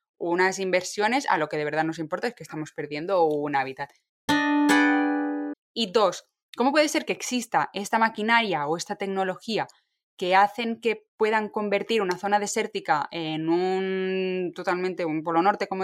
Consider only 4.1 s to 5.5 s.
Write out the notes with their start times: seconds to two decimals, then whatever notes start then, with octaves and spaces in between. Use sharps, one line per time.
4.29 D4 D#5
4.69 G#4 B4 D5 F#5 G5